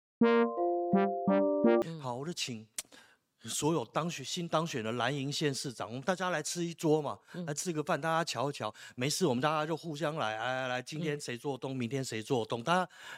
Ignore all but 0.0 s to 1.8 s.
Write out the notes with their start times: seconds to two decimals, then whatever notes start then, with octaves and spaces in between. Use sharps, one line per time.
0.21 A#3 A#4 D5 F5 C6
0.57 F4 C5 F5
0.92 G3 G4 C5 F5
1.27 G3 D4 G4 D5 A#5 D6
1.63 A#3 F4 D5 G5 D6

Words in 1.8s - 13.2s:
好，我就请所有当选新当选的蓝营县市长，我们大家来吃一桌嘛，来吃个饭，大家瞧一瞧，没事，我们大家就互相来，来来来，今天谁做东，明天谁做东，大家